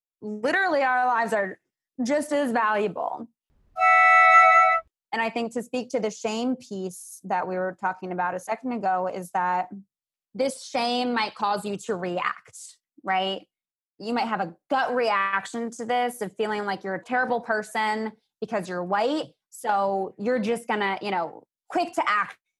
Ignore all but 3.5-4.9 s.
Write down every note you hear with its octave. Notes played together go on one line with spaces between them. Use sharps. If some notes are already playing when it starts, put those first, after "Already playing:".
E5 F#5 E6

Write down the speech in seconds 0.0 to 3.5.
literally our lives are just as valuable